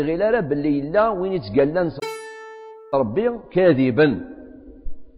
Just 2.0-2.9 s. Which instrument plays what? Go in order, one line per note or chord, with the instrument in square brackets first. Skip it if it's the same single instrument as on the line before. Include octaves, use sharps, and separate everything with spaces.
[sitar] A4